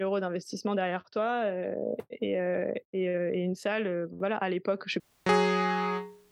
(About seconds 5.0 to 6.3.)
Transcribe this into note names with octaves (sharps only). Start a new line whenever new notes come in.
F#3 G#4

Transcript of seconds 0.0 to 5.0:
euros d'investissement derrière toi et, et, et, une salle. voilà à l'époque, je sais